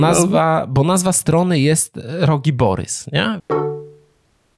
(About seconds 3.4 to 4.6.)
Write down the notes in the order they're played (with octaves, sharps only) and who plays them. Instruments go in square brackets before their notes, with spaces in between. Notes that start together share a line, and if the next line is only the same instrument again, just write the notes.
[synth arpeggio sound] D3 F#4 A4